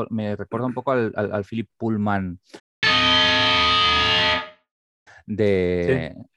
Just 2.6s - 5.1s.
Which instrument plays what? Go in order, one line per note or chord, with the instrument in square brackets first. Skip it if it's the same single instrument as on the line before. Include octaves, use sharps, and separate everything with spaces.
[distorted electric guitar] A4 D#5